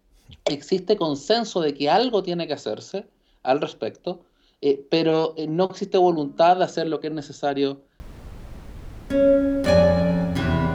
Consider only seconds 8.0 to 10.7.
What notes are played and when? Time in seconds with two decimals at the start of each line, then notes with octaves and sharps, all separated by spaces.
9.10 C#4
9.64 F2 D5 G#5
10.35 E2 C3 E3